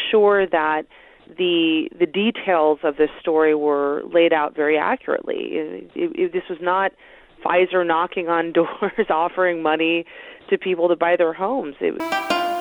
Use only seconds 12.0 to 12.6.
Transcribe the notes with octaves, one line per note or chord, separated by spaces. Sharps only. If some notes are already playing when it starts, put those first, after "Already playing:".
Already playing: E4
G4
F4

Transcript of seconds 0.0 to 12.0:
sure that the the details of this story were laid out very accurately. It, it, this was not Pfizer knocking on doors offering money to people to buy their homes. It,